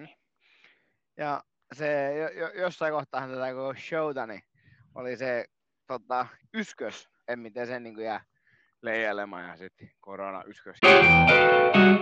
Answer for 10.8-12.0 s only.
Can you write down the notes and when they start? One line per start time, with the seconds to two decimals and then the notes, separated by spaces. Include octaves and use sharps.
10.83 F4 G4 G#4 C#5 F#5 G5
11.01 E2 G5
11.27 F#4 A4 B4 D#5 F5 G5
11.74 G3 F#4 G#4 D#5 E5 F#5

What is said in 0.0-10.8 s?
Mm. Ja se jo, jo, jossain kohtaa tätä showta, niin oli se tota, yskös, en miten sen niin jää leijailemaan ja sitten korona yskös